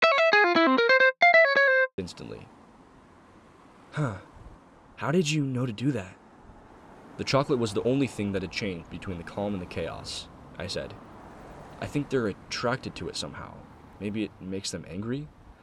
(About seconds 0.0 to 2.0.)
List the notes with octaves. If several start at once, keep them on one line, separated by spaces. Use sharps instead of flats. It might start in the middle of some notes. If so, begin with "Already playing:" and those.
E5
C#5
E5
G#4
F4
E4
C4
A#4
C5
C5
F5
E5
C#5
C#5
C5